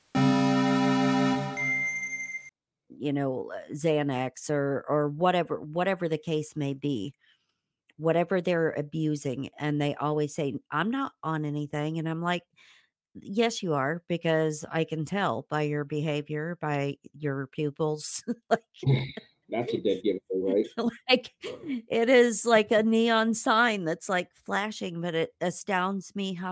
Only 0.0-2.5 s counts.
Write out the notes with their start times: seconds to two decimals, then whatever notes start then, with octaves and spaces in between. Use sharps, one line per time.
0.15 C#3 G3 C4
1.57 C7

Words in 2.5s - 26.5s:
you know, Xanax or, or whatever, whatever the case may be, whatever they're abusing. And they always say, I'm not on anything. And I'm like, yes, you are, because I can tell by your behavior, by your pupils. like, That's a dead giveaway, right? like it is like a neon sign that's like flashing, but it astounds me how